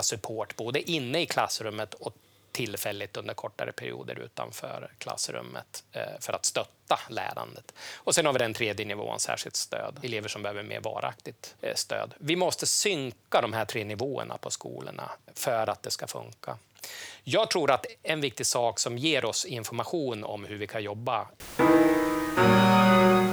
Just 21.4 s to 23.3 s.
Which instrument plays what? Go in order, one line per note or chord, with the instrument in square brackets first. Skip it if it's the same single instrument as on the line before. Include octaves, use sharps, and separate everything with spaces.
[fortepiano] D#3 E3 [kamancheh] D#4
[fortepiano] A#2 [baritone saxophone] F#3 [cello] G3 [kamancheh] F#5 D#6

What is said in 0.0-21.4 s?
support både inne i klassrummet och tillfälligt under kortare perioder utanför klassrummet eh, för att stötta lärandet. Och sen har vi den tredje nivån, särskilt stöd. Elever som behöver mer varaktigt eh, stöd. Vi måste synka de här tre nivåerna på skolorna för att det ska funka. Jag tror att en viktig sak som ger oss information om hur vi kan jobba